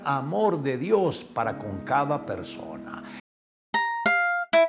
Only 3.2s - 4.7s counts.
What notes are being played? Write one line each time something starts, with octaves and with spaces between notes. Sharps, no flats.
A#5
F5
E4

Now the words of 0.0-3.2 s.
amor de Dios para con cada persona.